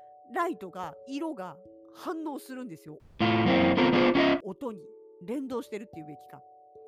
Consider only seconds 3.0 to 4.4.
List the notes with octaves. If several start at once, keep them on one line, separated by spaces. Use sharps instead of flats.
A2 F4
F#2 A#3 C4 E4
B3 C4 F4 A4 A#4
B3 D4 F4 G#4 A4 C5
C#4 F4 G4 B4 D#5 E5